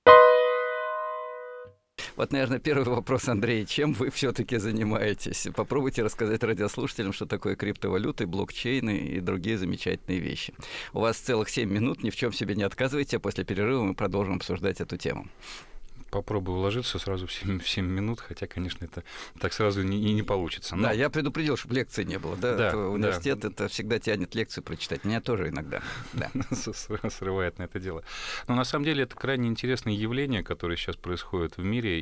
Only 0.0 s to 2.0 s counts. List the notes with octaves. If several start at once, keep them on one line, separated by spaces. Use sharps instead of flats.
B4 D#5 C6